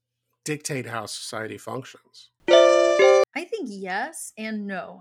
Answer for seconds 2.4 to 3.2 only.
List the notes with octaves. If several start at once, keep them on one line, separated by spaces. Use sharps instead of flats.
F4 C5 D5 E5
G4 C5 G5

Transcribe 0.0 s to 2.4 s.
dictate how society functions?